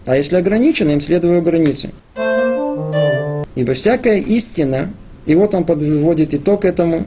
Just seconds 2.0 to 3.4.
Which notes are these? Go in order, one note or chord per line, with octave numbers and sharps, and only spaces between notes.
A3 C5
A#3
D4
D#3
D#3 D5
D3
C3
D3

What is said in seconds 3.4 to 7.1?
Ибо всякая истина, и вот он подводит итог этому.